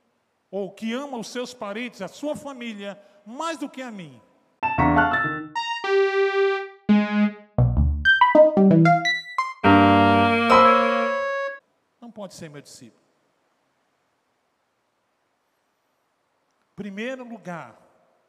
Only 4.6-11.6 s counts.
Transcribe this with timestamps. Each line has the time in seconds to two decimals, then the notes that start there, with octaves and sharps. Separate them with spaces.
4.63 A5 E7
4.78 E2 D4 F5 A#5 C#6 B6
4.96 F5 A5 C#6 F6 F#6
5.11 E6 A6
5.24 D#3
5.56 A#5
5.84 G4
6.89 G#3
7.58 B1
7.77 D2
8.05 G6
8.21 B5
8.35 D#4
8.57 G3
8.71 E3
8.85 F5
9.05 B6
9.38 C6
9.64 G2 A#3 F5 A#5
10.50 F3 F#3 C5 D#5 B5 C6 E6
10.65 C#5